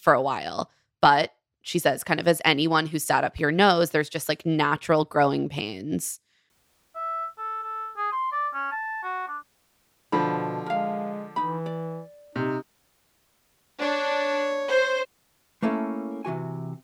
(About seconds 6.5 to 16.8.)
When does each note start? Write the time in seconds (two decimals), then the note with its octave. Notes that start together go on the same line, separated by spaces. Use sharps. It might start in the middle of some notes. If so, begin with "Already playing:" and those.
6.95 E5
7.38 A4
7.63 A4
7.97 G#4
8.12 C6
8.32 D5
8.53 C#4
8.72 A5
9.03 F#4
9.28 D4
10.12 B2 D3 F3 C5 B5
10.66 G#3 A#4 F5
11.36 E3 D#4 B5
11.66 D5
12.36 C3 D#4
13.81 D4 C#5
14.68 C5
15.62 A3 A#3 C#4 E4 A4
16.25 C3 E3 F#4 G#5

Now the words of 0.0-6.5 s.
for a while." But she says kind of as anyone who sat up here knows, there's just like natural growing pains